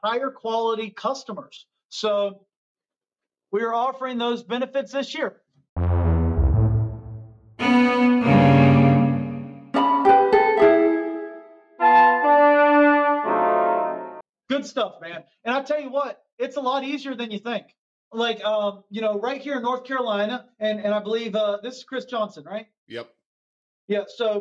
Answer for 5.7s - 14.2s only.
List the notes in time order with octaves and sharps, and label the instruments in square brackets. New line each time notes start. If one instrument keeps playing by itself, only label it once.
[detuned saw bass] F2
E2
C2
A2
[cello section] B3 C#4
G2 C#3 A#3
[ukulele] C#4 D4 D#5 B5
G4 B4
A4
E4 G#4 E5
[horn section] B3 F4 A5
D4
C3 F#3 A3 D#4 F4